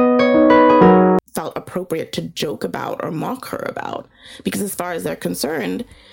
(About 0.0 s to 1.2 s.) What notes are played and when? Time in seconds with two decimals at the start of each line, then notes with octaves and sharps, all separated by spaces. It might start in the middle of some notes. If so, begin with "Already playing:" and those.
Already playing: B3 D#5
0.19 C#5
0.34 D#4
0.50 B4
0.69 G#4
0.81 F#3 A#4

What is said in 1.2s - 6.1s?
felt appropriate to joke about or mock her about. Because as far as they're concerned,